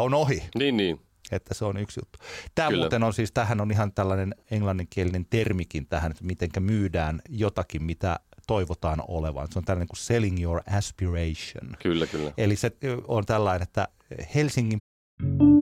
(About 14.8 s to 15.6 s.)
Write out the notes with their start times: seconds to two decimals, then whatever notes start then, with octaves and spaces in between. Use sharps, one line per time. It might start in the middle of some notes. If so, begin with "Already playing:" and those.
15.19 F#1 C#3
15.40 D4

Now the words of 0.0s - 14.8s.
on ohi. Niin, niin että se on yksi juttu. Tämä Kyllä. muuten on siis, tähän on ihan tällainen englanninkielinen termikin tähän, että miten myydään jotakin, mitä toivotaan olevan. Se on tällainen kuin selling your aspiration. Kyllä, kyllä. Eli se on tällainen, että Helsingin